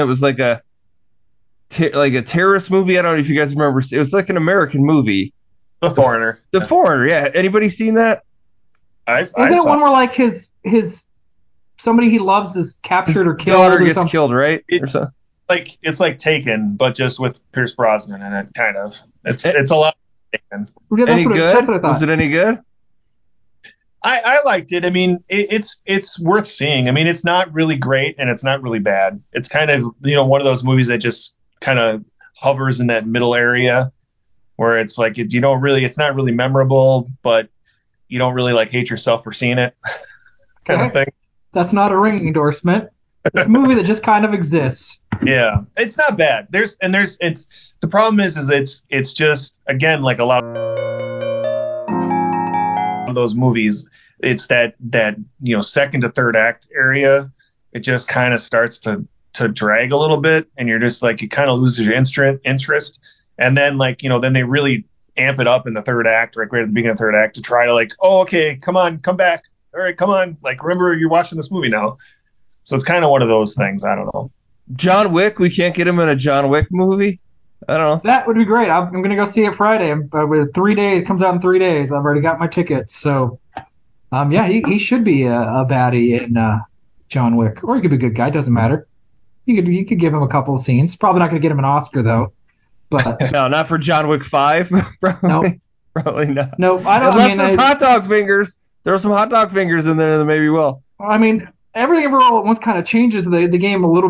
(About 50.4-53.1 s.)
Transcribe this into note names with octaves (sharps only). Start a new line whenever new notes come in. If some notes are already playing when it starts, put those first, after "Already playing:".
Already playing: A#2
C#5
C5
C5
C#5
D#5
G#2 F3 C4 A#5
G#5
A#5
A#5
G#5
F#5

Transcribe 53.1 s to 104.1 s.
of those movies. It's that that you know second to third act area. It just kind of starts to to drag a little bit, and you're just like you kind of loses your interest interest. And then like you know then they really amp it up in the third act, like right at the beginning of the third act, to try to like oh okay come on come back all right come on like remember you're watching this movie now. So it's kind of one of those things. I don't know. John Wick. We can't get him in a John Wick movie. I don't know. That would be great. I'm, I'm gonna go see it Friday. I'm, uh, with three days, it comes out in three days. I've already got my tickets. So, um, yeah, he, he should be a, a baddie in uh, John Wick, or he could be a good guy. Doesn't matter. You could you could give him a couple of scenes. Probably not gonna get him an Oscar though. But No, not for John Wick Five. probably, no, probably not. no, I don't. Unless I mean, there's I, hot dog fingers. There are some hot dog fingers in there that maybe will. I mean, everything ever all at once kind of changes the, the game a little